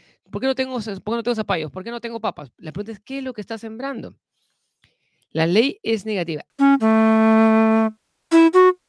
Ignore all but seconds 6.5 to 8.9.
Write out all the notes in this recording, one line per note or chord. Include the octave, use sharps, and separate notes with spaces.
C#4
A3
E4
F#4